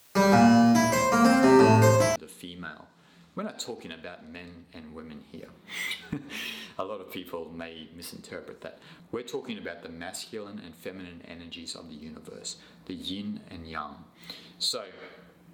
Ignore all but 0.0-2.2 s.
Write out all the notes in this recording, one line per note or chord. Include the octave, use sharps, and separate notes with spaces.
G3
A#2
E4
C5
A#3
C4
C3
A2
C5
E4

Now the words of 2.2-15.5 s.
the female. We're not talking about men and women here. a lot of people may misinterpret that. We're talking about the masculine and feminine energies of the universe, the yin and yang. So,